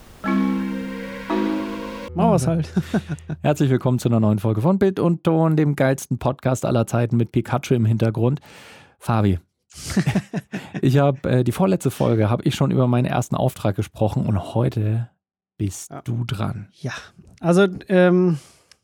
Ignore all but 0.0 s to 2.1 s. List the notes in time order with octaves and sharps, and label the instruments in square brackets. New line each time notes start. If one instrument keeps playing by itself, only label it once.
[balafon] G3 C4 E4 [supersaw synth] A#4 C5
[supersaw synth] B4 C#5
[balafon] G#3 C4 D#4 F#4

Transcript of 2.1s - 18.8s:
Machen wir es halt. Herzlich willkommen zu einer neuen Folge von Bild und Ton, dem geilsten Podcast aller Zeiten mit Pikachu im Hintergrund. Fabi. ich habe äh, die vorletzte Folge habe ich schon über meinen ersten Auftrag gesprochen und heute bist Ja. du dran. Ja, also ähm,